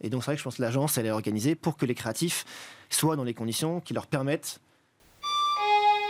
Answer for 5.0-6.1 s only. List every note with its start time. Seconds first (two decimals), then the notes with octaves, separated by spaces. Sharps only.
5.23 D6
5.59 G#4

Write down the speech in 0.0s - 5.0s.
Et donc c'est vrai que je pense que l'agence, elle est organisée pour que les créatifs soient dans les conditions qui leur permettent